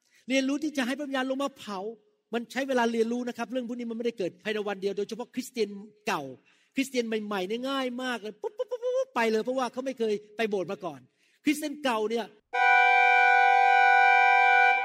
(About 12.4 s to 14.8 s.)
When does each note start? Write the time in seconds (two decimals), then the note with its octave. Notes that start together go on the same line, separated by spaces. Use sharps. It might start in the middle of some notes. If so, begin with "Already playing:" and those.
12.54 B4 F#5 G5